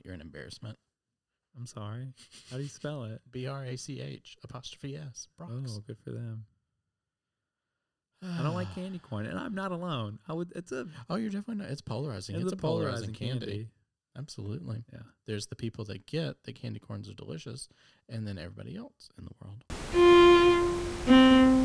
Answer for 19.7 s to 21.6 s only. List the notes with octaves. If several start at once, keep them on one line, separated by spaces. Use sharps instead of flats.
F4
C4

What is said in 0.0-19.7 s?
You're an embarrassment. I'm sorry. How do you spell it? B R A C H apostrophe S. Brach's. Oh, good for them. I don't like candy corn, and I'm not alone. I would. It's a Oh, you're definitely not. It's polarizing. It's, it's a polarizing, candy. Absolutely. Yeah, There's the people that get the candy corns are delicious, and then everybody else in the world.